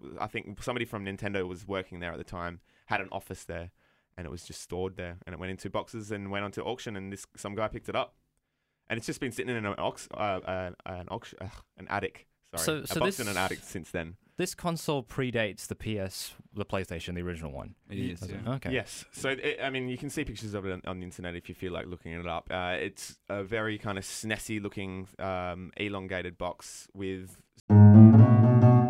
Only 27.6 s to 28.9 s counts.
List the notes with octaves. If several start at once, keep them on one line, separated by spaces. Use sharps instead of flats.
G#2
A2
C#3
B2
B2
B2